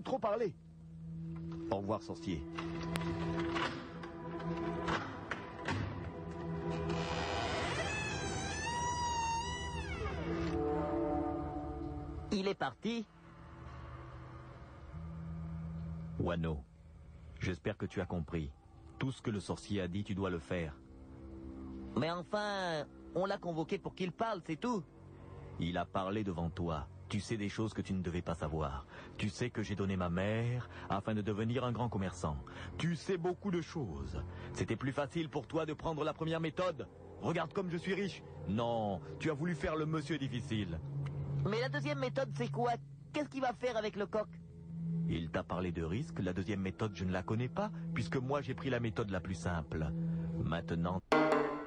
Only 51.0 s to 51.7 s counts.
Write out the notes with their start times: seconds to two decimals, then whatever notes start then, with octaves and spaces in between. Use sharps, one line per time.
51.12 D#3
51.32 D3